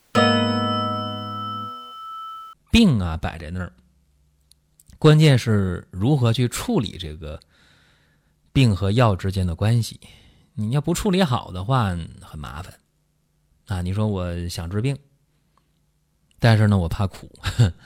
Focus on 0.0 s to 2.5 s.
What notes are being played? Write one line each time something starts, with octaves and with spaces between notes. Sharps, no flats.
G#2 A#3 B3 D#5 E6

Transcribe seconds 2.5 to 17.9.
病啊摆在那儿，关键是如何去处理这个病和药之间的关系。你要不处理好的话，很麻烦啊。你说我想治病。但是呢，我怕苦，